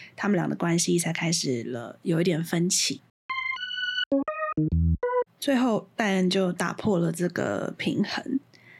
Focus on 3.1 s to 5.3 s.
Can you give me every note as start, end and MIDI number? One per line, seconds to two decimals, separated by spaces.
3.30 3.56 84
3.56 4.03 90
4.12 4.22 61
4.28 4.52 75
4.57 4.68 51
4.72 4.94 40
5.03 5.22 71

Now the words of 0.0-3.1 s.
他们俩的关系才开始了有一点分歧。